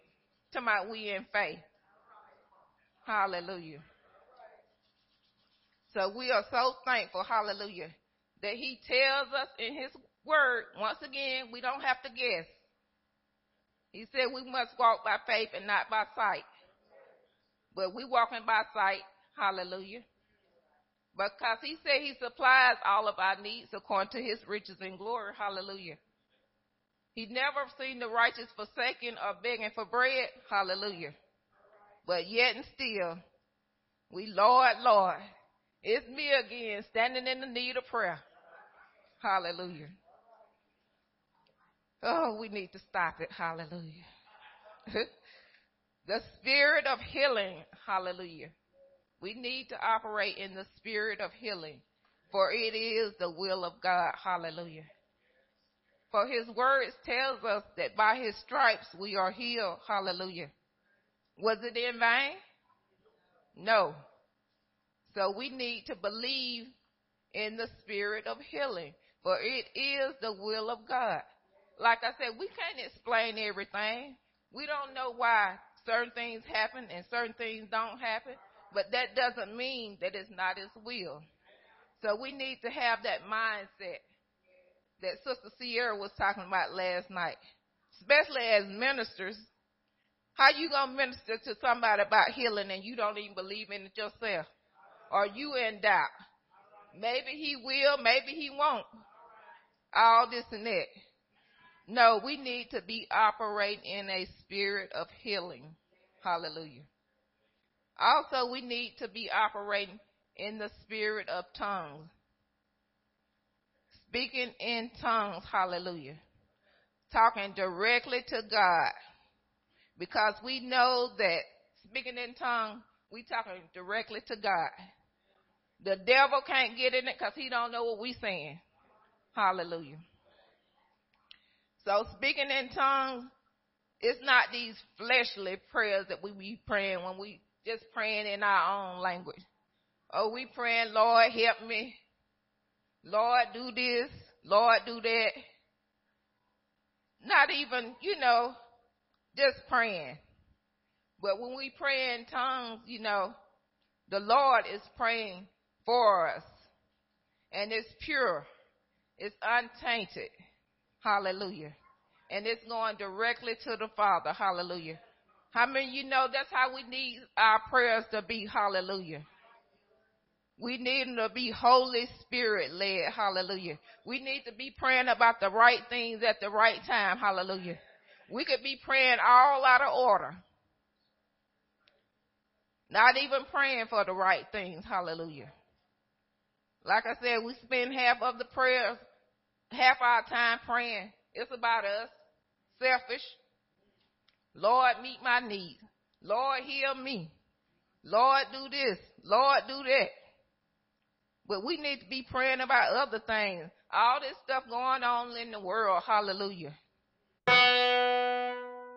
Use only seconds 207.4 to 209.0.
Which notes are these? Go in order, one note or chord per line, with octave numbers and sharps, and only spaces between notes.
B3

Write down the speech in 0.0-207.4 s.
To my we in faith. Hallelujah. So we are so thankful, hallelujah, that he tells us in his word, once again, we don't have to guess. He said we must walk by faith and not by sight. But we walking by sight, hallelujah. Because he said he supplies all of our needs according to his riches and glory, hallelujah. He never seen the righteous forsaken or begging for bread, hallelujah. But yet and still, we, Lord, Lord, it's me again standing in the need of prayer. Hallelujah. Oh, we need to stop it. Hallelujah. the spirit of healing. Hallelujah. We need to operate in the spirit of healing, for it is the will of God. Hallelujah. For his words tells us that by his stripes we are healed. Hallelujah. Was it in vain? No. So we need to believe in the spirit of healing, for it is the will of God. Like I said, we can't explain everything. We don't know why certain things happen and certain things don't happen, but that doesn't mean that it's not His will. So we need to have that mindset that Sister Sierra was talking about last night, especially as ministers. How you gonna minister to somebody about healing and you don't even believe in it yourself? Or you in doubt? Maybe he will, maybe he won't. All this and that. No, we need to be operating in a spirit of healing. Hallelujah. Also, we need to be operating in the spirit of tongues. Speaking in tongues, hallelujah. Talking directly to God. Because we know that speaking in tongues, we talking directly to God. The devil can't get in it because he don't know what we saying. Hallelujah. So speaking in tongues, it's not these fleshly prayers that we be praying when we just praying in our own language. Oh, we praying, Lord, help me. Lord, do this. Lord, do that. Not even, you know, just praying. But when we pray in tongues, you know, the Lord is praying for us. And it's pure. It's untainted. Hallelujah. And it's going directly to the Father. Hallelujah. How many you know that's how we need our prayers to be? Hallelujah. We need them to be Holy Spirit led. Hallelujah. We need to be praying about the right things at the right time. Hallelujah. We could be praying all out of order. Not even praying for the right things. Hallelujah. Like I said, we spend half of the prayers, half our time praying. It's about us. Selfish. Lord, meet my needs. Lord, heal me. Lord, do this. Lord, do that. But we need to be praying about other things. All this stuff going on in the world. Hallelujah.